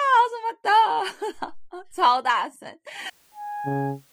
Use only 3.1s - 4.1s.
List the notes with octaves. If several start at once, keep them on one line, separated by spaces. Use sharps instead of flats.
G#5
C#3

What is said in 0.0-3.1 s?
什么的， 超大声。”